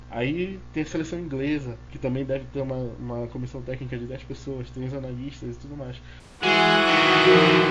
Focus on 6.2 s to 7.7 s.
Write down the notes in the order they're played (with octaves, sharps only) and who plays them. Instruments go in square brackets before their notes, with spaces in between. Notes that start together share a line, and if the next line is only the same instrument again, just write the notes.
[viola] E3 F#5 [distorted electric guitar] G#3 [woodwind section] F#4
[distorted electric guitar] D#3 F#3
[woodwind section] F#2 F3 [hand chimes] F#4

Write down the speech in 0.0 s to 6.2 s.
Aí tem a seleção inglesa, que também deve ter uma, uma comissão técnica de 10 pessoas. Tem os analistas e tudo mais.